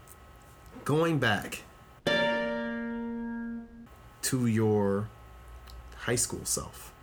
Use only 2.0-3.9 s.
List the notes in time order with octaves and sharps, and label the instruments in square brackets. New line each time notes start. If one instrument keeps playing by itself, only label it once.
[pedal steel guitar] A#3 A#4 [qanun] D5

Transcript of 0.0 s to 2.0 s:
going back